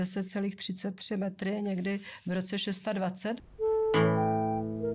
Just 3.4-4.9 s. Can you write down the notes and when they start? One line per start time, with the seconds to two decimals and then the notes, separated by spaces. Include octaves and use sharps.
3.59 A4
3.94 A2 E3
4.16 G5
4.81 A#4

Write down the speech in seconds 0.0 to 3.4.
10,33 metry, někdy v roce 620